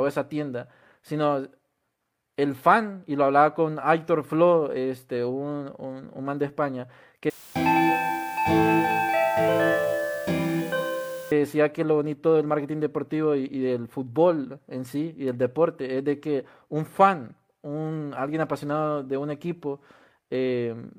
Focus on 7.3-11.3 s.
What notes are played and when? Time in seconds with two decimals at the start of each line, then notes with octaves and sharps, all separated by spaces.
7.55 E3 C4 E4 G5
7.66 A5
7.76 G5
8.37 A5
8.45 A2 E3 A3 E4 A4 G5
8.69 A5
8.84 G5
8.91 A5
9.09 G5
9.14 E5
9.37 A2 E3 A3 E5
9.48 C5
9.60 D5
10.27 E3 G3 C4
10.72 C5